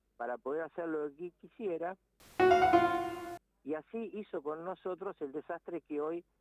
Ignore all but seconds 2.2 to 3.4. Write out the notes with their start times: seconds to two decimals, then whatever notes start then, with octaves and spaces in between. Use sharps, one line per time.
2.40 F#4
2.51 F5
2.62 F#5
2.73 F4